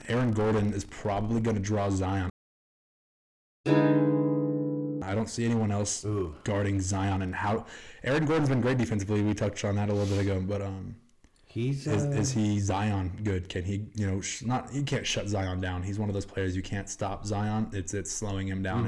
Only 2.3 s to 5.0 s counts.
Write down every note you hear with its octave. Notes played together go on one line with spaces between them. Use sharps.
D3 E3 G#3 D#4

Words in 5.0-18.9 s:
I don't see anyone else Ooh. guarding Zion. And how Aaron Gordon's been great defensively. We touched on that a little bit ago. But um, He's is, uh, is he Zion good? Can he? You know, sh- not you can't shut Zion down. He's one of those players you can't stop Zion. It's it's slowing him down.